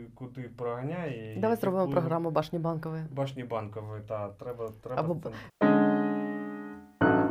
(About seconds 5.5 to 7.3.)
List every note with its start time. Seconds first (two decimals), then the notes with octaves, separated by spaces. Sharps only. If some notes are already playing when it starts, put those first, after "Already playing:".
5.61 D3 G#3 C#4 D#5
7.01 A1 G2 F#3 D#4 A4 F#6